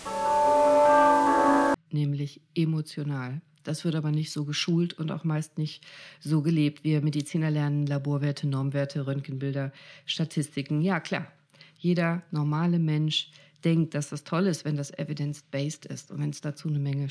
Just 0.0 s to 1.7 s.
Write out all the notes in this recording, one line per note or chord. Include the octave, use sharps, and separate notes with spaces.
G3 A4 C#5
B4 D5
C#3 B4 D5
D5
A4 C#5
E3 G4 B4
B4 D5
C#3 C#4 E4
B3
C#4